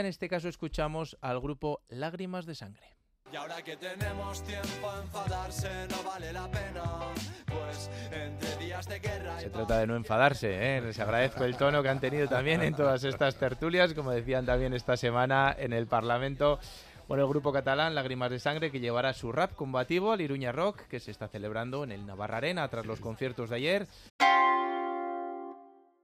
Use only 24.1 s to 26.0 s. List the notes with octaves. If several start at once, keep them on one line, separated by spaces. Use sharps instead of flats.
C#4 F4 G4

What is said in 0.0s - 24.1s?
En este caso escuchamos al grupo Lágrimas de Sangre. Y ahora que tenemos tiempo a enfadarse no vale la pena, pues entre días de guerra... Se trata de no enfadarse, ¿eh? les agradezco el tono que han tenido también en todas estas tertulias, como decían también esta semana en el Parlamento. Bueno, el grupo catalán Lágrimas de Sangre que llevará su rap combativo al Iruña Rock, que se está celebrando en el Navarra Arena tras los conciertos de ayer.